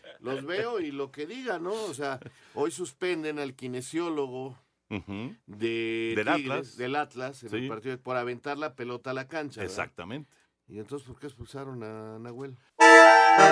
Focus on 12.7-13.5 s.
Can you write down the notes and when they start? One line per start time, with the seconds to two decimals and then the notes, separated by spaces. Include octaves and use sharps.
12.80 E4 A#4 A5
13.05 G5
13.38 D#3 G3 E4